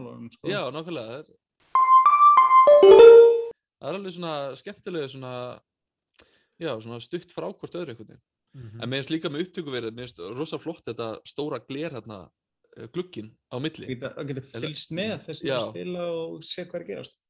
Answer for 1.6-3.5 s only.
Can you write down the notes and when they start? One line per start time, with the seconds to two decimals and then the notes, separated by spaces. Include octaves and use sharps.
1.75 C6
2.06 D6
2.37 C6
2.67 D5
2.83 G4
2.91 A4
2.99 A#4